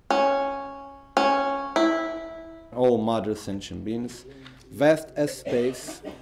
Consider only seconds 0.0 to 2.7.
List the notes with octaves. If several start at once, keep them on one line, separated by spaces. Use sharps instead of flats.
C#4
C#4
E4